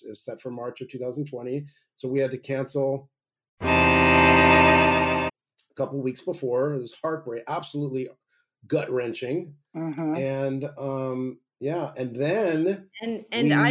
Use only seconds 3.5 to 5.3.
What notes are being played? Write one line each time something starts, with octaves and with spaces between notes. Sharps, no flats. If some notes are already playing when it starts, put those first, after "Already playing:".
E2 C3 D#4 A5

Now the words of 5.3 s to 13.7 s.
a couple weeks before. It was heartbreak, absolutely gut wrenching, mm-hmm. and um, yeah, and then and and we, I